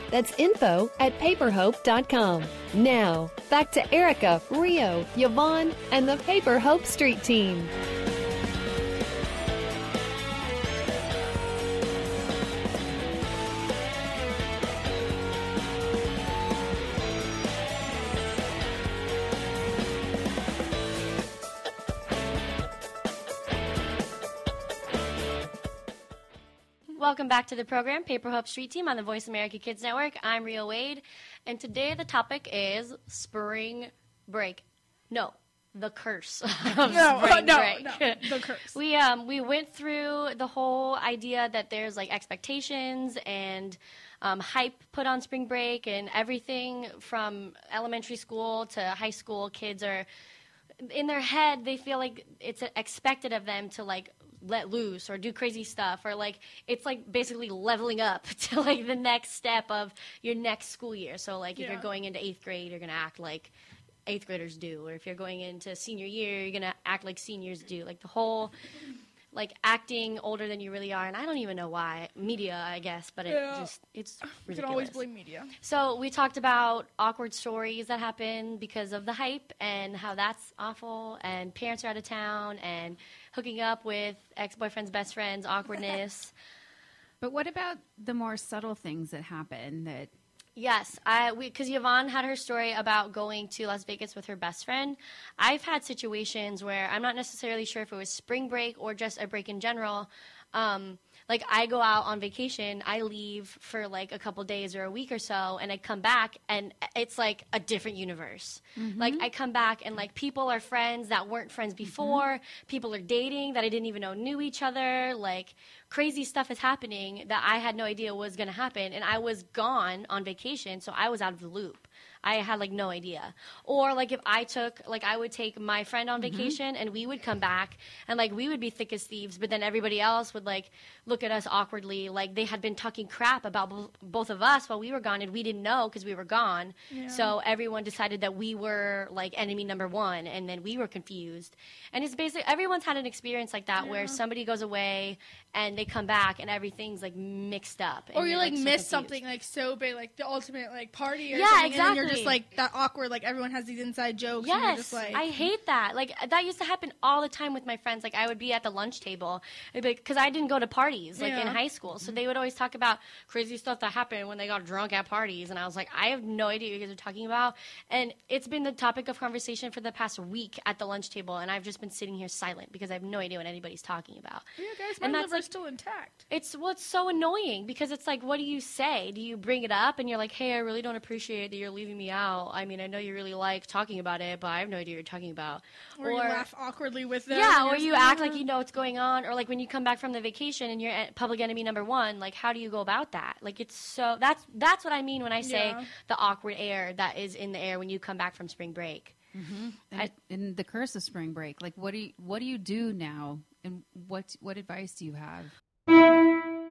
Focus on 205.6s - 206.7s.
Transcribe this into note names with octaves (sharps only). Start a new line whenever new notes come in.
E4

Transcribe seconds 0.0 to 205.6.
That's info at paperhope.com. Now, back to Erica, Rio, Yvonne, and the Paper Hope Street Team. Welcome back to the program, Paper Hope Street Team on the Voice America Kids Network. I'm Rio Wade, and today the topic is spring break. No, the curse of No, spring no, break. no, the curse. we um we went through the whole idea that there's like expectations and um, hype put on spring break, and everything from elementary school to high school. Kids are in their head they feel like it's expected of them to like let loose or do crazy stuff or like it's like basically leveling up to like the next step of your next school year. So like if Yeah. you're going into eighth grade you're going to act like eighth graders do. Or if you're going into senior year you're going to act like seniors do. Like the whole like acting older than you really are and i don't even know why media i guess but it Yeah. just it's You ridiculous can always blame media. so we talked about awkward stories that happen because of the hype and how that's awful, and parents are out of town and hooking up with ex-boyfriend's best friends, awkwardness. But what about the more subtle things that happen that yes, I because Yvonne had her story about going to Las Vegas with her best friend. I've had situations where I'm not necessarily sure if it was spring break or just a break in general. Um, like I go out on vacation, I leave for like a couple days or a week or so, and I come back and it's like a different universe. Mm-hmm. Like I come back and like people are friends that weren't friends mm-hmm. before. People are dating that I didn't even know knew each other. Like crazy stuff is happening that I had no idea was going to happen, and I was gone on vacation, so I was out of the loop. I had like no idea. Or like if I took like I would take my friend on mm-hmm. vacation and we would come back and like we would be thick as thieves, but then everybody else would like look at us awkwardly like they had been talking crap about bo- both of us while we were gone and we didn't know because we were gone. So everyone decided that we were like enemy number 1 and then we were confused. And it's basically everyone's had an experience like that where somebody goes away and they come back and everything's like mixed up. Or you you're, like, so miss confused. something like so big, like the ultimate like party or Yeah, something, and you're exactly. Just like that awkward. Like everyone has these inside jokes. and you're Yes, just like I hate that. Like that used to happen all the time with my friends. Like I would be at the lunch table because I didn't go to parties like in high school, so they would always talk about crazy stuff that happened when they got drunk at parties, and I was like, I have no idea what you guys are talking about. And it's been the topic of conversation for the past week at the lunch table, and I've just been sitting here silent because I have no idea what anybody's talking about. yeah, guys, my and that's like still intact. it's well, it's so annoying because it's like, what do you say? Do you bring it up and you're like, hey, I really don't appreciate that you're leaving me out. I mean, I know you really like talking about it, but I have no idea what you're talking about. Or, you laugh awkwardly with them. yeah, or you're you just act like, like you know what's going on, or like when you come back from the vacation and you're at public enemy number one. Like, how do you go about that? Like, it's so that's that's what I mean when I say Yeah. the awkward air that is in the air when you come back from spring break. Mm-hmm. and, and the curse of spring break like what do you what do you do now and what what advice do you have?